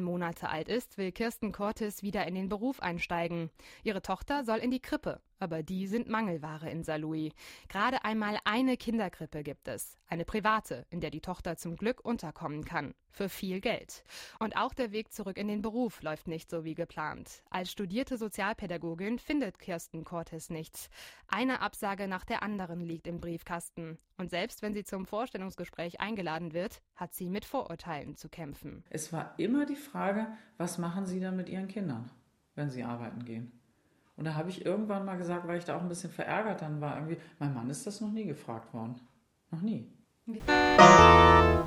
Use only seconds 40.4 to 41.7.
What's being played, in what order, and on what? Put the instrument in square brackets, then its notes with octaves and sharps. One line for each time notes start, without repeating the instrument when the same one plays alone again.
[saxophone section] B2 B3 D4
[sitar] E3 F4 D#5 [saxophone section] F#3 [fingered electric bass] G3 [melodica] A#5 D6
[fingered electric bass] E2 [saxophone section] A4